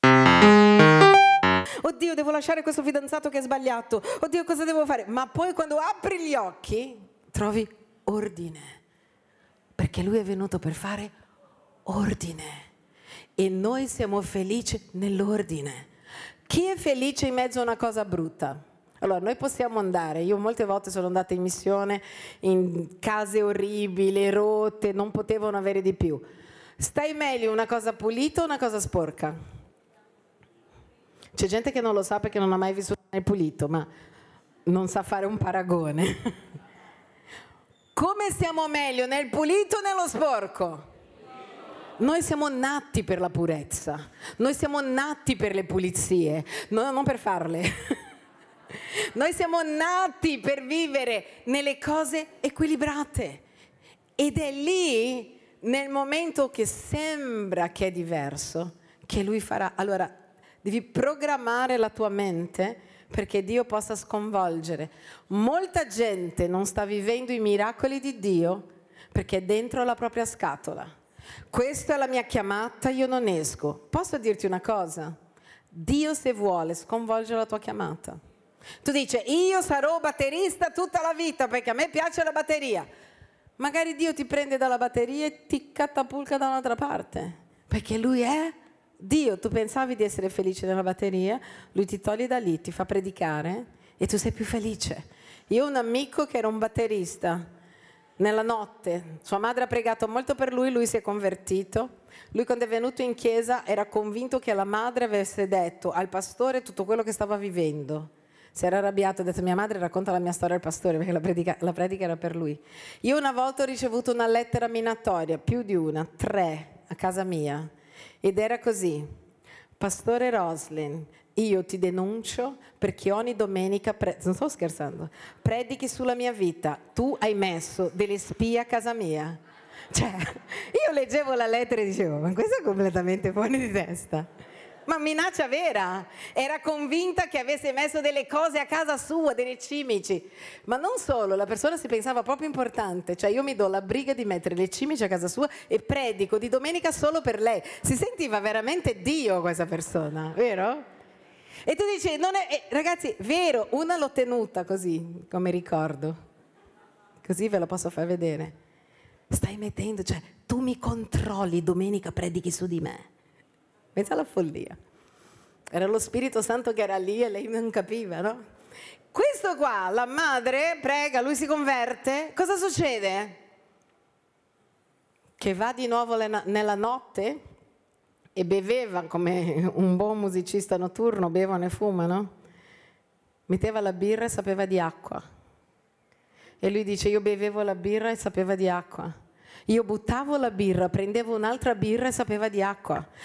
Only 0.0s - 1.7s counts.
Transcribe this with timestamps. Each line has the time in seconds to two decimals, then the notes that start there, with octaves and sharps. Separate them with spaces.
0.03 C3
0.26 F2
0.42 G#3
0.79 D#3
1.01 G4
1.14 G5
1.43 F#2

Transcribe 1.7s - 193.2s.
oddio devo lasciare questo fidanzato che è sbagliato, oddio cosa devo fare? Ma poi quando apri gli occhi trovi ordine, perché lui è venuto per fare ordine e noi siamo felici nell'ordine. Chi è felice in mezzo a una cosa brutta? Allora, noi possiamo andare, io molte volte sono andata in missione in case orribili, rotte, non potevano avere di più. Stai meglio una cosa pulita o una cosa sporca? C'è gente che non lo sa perché non ha mai vissuto nel pulito, ma non sa fare un paragone. Come stiamo meglio nel pulito o nello sporco? Noi siamo nati per la purezza, noi siamo nati per le pulizie, no, non per farle. Noi siamo nati per vivere nelle cose equilibrate ed è lì nel momento che sembra che è diverso, che lui farà. Allora, devi programmare la tua mente perché Dio possa sconvolgere. Molta gente non sta vivendo i miracoli di Dio perché è dentro la propria scatola. Questa è la mia chiamata, io non esco. Posso dirti una cosa? Dio se vuole sconvolge la tua chiamata. Tu dici, io sarò batterista tutta la vita perché a me piace la batteria. Magari Dio ti prende dalla batteria e ti catapulta da un'altra parte, perché Lui è Dio. Tu pensavi di essere felice nella batteria, Lui ti toglie da lì, ti fa predicare e tu sei più felice. Io ho un amico che era un batterista. Nella notte sua madre ha pregato molto per lui, lui si è convertito. Lui quando è venuto in chiesa era convinto che la madre avesse detto al pastore tutto quello che stava vivendo si era arrabbiato, ha detto mia madre racconta la mia storia al pastore perché la predica, la predica era per lui. Io una volta ho ricevuto una lettera minatoria, più di una, tre, a casa mia, ed era così. Pastore Roslin, io ti denuncio perché ogni domenica, pre- non sto scherzando, predichi sulla mia vita, tu hai messo delle spie a casa mia. Cioè, io leggevo la lettera e dicevo, ma questo è completamente fuori di testa ma minaccia vera. Era convinta che avesse messo delle cose a casa sua, dei cimici. Ma non solo, la persona si pensava proprio importante, cioè io mi do la briga di mettere le cimici a casa sua e predico di domenica solo per lei. Si sentiva veramente Dio questa persona, vero? E tu dici, non è, eh, ragazzi, vero, una l'ho tenuta così, come ricordo. Così ve la posso far vedere. Stai mettendo, cioè, tu mi controlli, domenica predichi su di me. Pensa alla follia. Era lo Spirito Santo che era lì e lei non capiva, no? Questo qua, la madre prega, lui si converte, cosa succede? Che va di nuovo nella notte e beveva come un buon musicista notturno, bevono e fumano. Metteva la birra e sapeva di acqua. E lui dice, io bevevo la birra e sapeva di acqua. Io buttavo la birra, prendevo un'altra birra e sapeva di acqua.